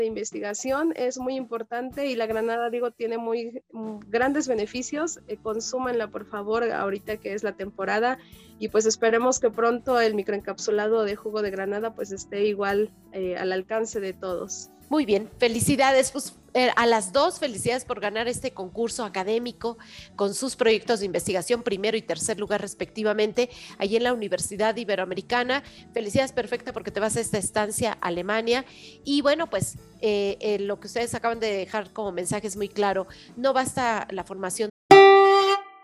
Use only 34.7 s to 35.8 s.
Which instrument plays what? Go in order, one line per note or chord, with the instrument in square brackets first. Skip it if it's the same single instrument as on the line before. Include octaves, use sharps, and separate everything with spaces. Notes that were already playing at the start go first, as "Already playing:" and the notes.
[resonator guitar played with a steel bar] G4